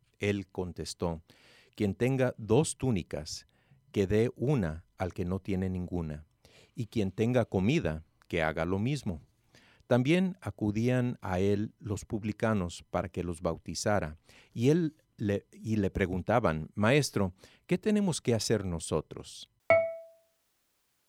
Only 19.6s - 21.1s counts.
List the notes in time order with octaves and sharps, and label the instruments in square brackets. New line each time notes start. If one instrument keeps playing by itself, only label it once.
[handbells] E5 C#7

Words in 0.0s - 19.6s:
Él contestó, quien tenga dos túnicas, que dé una al que no tiene ninguna, y quien tenga comida, que haga lo mismo. También acudían a él los publicanos para que los bautizara, y él le, y le preguntaban, Maestro, ¿qué tenemos que hacer nosotros?